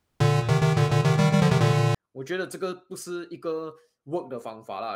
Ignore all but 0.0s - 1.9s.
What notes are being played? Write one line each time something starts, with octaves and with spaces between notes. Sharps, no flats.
A#2 D3
C3 D#3
C3 D#3
A#2 D3
A#2 D3
C3 D#3
D#3 G3
D#3 G3
D3 F3
C3 D#3
A#2 D3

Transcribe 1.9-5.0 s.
我觉得这个不是一个 work 的方法啦。